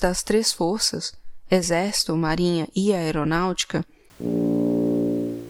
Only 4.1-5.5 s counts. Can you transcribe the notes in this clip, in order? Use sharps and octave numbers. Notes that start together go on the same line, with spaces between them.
A#1